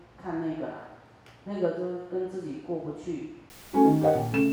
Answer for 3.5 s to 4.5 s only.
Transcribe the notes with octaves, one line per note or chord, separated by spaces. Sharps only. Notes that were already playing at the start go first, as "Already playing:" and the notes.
A3 C#4 F#4
D#3
G4 A#4 C#5 D#5 F#5
A#1
C#3 A3 E7